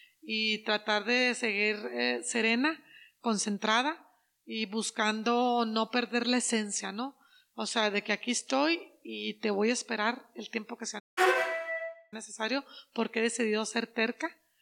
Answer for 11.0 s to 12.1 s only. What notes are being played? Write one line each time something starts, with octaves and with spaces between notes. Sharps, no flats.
F#4
C5
E5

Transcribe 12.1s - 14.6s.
necesario porque he decidido ser terca